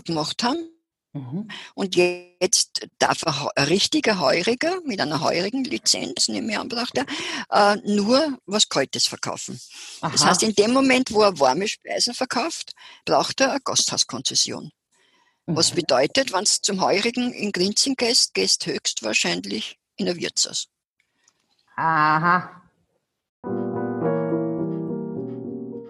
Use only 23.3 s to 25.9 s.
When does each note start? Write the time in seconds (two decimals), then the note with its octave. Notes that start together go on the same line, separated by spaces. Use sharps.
23.44 A#2 G3 B3
23.73 A#2 G3 B3
24.01 E3 A#3 E4 A#4 C#5
24.30 E3 A#3 E4 A#4 C#5
24.58 E3 G3 A#3
24.88 E3 G3 A#3
25.15 B2 A#3 C#4 G4
25.44 B2 A#3 C#4 G4
25.72 A#4